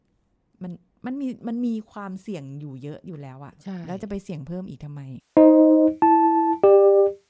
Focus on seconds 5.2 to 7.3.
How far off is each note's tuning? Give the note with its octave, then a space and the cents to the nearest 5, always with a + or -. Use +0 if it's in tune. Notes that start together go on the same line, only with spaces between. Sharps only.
D#4 +15 C5 +0 D#5 +0
E4 +0 A5 -10
G4 +15 D5 +25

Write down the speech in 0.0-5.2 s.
มันมันมีมันมีความเสี่ยงอยู่เยอะอยู่แล้วอะใช่แล้วจะไปเสี่ยงเพิ่มอีกทำไม